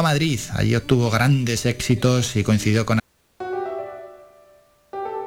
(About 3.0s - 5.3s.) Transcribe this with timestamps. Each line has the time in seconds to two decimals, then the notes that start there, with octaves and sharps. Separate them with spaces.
3.40 F#4
3.53 G4
3.66 E5
3.78 D5
4.93 G4
5.05 A4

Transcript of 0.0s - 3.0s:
Madrid, allí obtuvo grandes éxitos y coincidió con